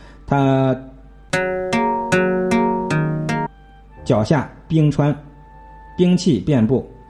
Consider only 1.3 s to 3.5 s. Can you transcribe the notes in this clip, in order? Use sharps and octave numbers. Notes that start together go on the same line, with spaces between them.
F#3
A#3
F#3
A#3
D#3
A#3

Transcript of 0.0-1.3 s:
它